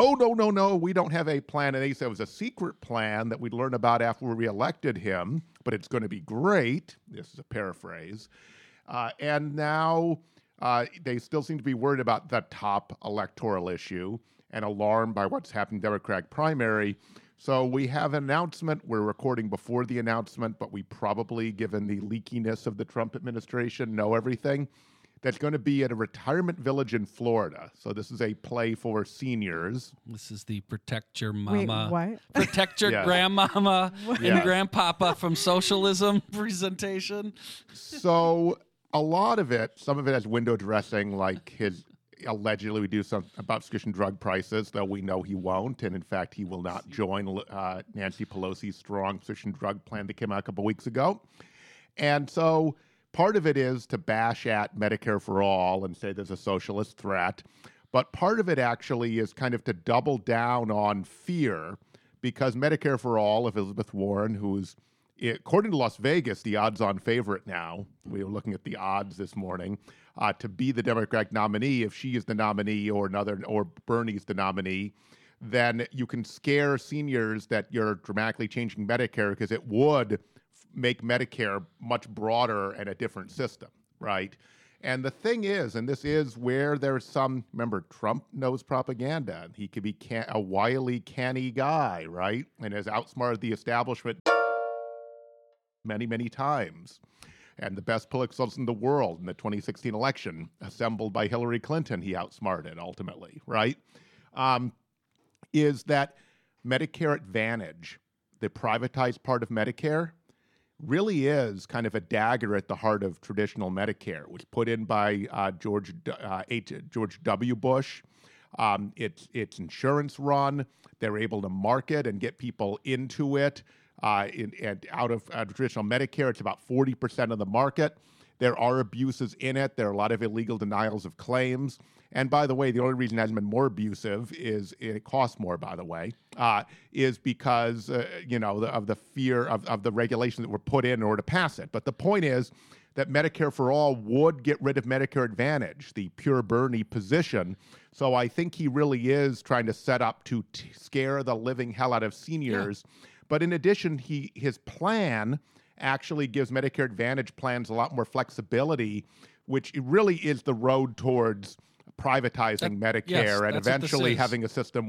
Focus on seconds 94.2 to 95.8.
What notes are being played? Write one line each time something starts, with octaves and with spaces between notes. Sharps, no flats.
A#4 C#5 D5 F5